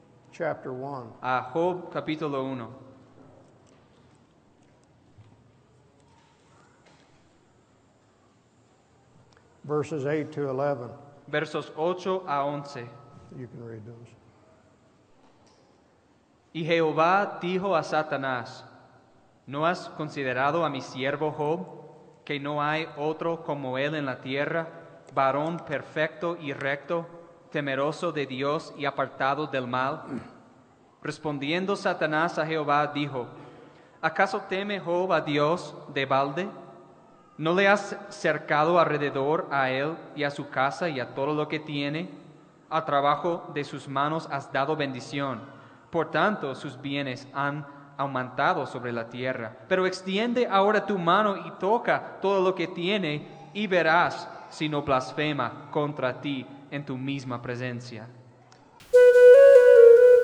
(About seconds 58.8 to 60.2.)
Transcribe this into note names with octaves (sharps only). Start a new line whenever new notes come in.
B4
B4
C#5
B4
A#4
B4